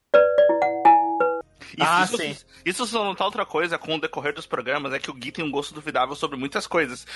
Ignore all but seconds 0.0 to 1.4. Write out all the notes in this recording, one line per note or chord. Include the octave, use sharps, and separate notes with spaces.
B4 D5
D5
E4
F#5
E4 G#5
B4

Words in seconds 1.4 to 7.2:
Isso, ah, isso, sim. Isso só não tá outra coisa com o decorrer dos programas, é que o Gui tem um gosto duvidável sobre muitas coisas.